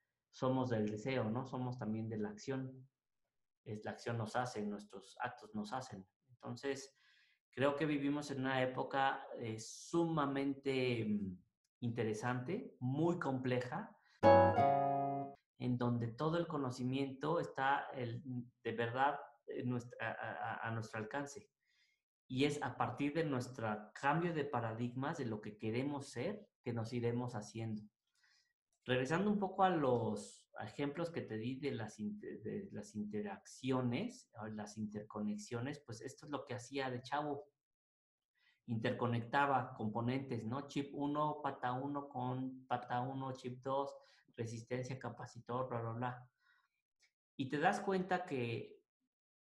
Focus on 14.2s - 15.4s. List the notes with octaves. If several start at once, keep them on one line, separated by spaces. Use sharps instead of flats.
G2 F#3 B3 E4 C#5 G#5
C#3 G3 G#4 F5 F#5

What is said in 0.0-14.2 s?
somos del deseo, ¿no? Somos también de la acción. Es la acción nos hace, nuestros actos nos hacen. Entonces, creo que vivimos en una época eh, sumamente mm, interesante, muy compleja,